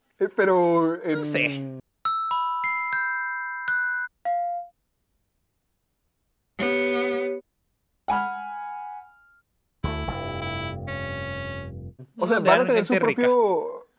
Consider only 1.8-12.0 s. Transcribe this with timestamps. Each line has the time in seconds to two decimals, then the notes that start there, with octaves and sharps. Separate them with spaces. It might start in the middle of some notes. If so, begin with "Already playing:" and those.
2.05 E6
2.31 B5
2.64 C7
2.93 G6
3.68 F#6
4.25 F5
6.60 B3 G4 C#5
8.08 F#5 G#5 B5 F6
9.84 D2 A3 E4
10.07 F1 G2
10.41 E4
10.88 C#4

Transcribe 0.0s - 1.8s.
Eh, pero en... No sé.